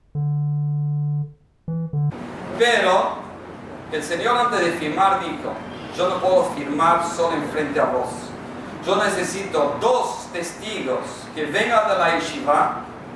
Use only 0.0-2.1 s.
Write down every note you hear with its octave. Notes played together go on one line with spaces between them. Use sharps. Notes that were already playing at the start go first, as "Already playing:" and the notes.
D3
E3
D3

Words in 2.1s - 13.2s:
Pero el Señor antes de firmar dijo, yo no puedo firmar solo en frente a vos. Yo necesito dos testigos que vengan de la yeshiva